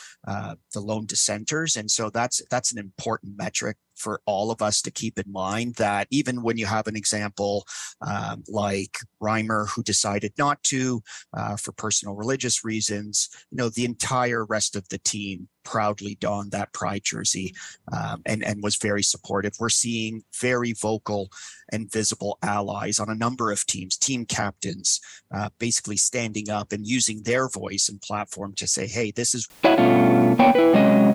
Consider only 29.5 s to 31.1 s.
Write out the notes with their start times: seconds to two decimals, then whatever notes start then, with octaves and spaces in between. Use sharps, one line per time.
29.64 E4 F#4 C#5 D#5 E5 F#5
29.78 G2 B2 A3 C#4 F4
30.39 A#3 B3 D4 A#4 C#5 G5
30.55 E4 B4
30.73 C3 F#3 G#3 C#4 D#5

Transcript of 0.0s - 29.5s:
uh, the lone dissenters, and so that's that's an important metric for all of us to keep in mind that even when you have an example um, like Reimer, who decided not to uh, for personal religious reasons, you know, the entire rest of the team proudly donned that pride jersey um, and and was very supportive. We're seeing very vocal and visible allies on a number of teams, team captains, uh, basically standing up and using their voice and platform to say, "Hey, this is